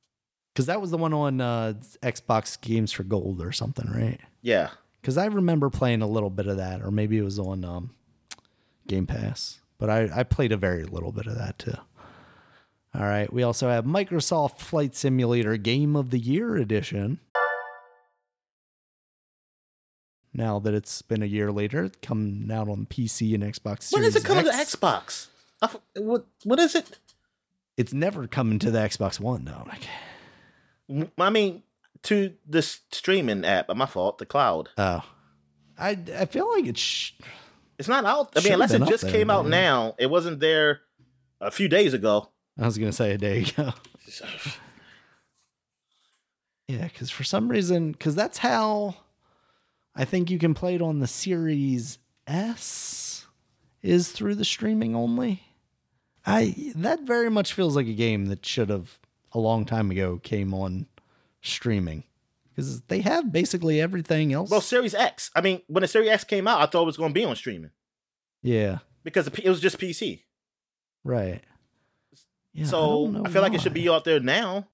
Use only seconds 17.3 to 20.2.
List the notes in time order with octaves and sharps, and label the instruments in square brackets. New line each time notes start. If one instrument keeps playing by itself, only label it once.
[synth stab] B4 D5 F5 F#5 A5